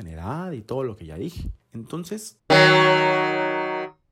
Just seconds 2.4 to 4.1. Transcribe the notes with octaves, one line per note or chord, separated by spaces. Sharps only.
D#3 F#3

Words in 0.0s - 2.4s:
en edad y todo lo que ya dije. Entonces